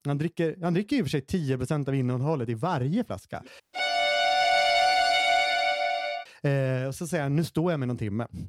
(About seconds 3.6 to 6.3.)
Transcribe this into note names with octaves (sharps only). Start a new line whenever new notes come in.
D5 F5 F#5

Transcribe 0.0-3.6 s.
Han dricker, han dricker i och för sig 10 procent av innehållet i varje flaska.